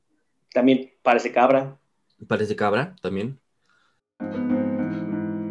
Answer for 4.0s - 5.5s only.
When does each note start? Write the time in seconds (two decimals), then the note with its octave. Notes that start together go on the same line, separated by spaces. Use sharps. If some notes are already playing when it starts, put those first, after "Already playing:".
4.20 G#2 F3 C4
4.34 B3
4.49 G#2 F3 C4
4.78 G#2 E3
5.09 G#2 E3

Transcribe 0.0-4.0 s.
También parece cabra. Parece cabra también.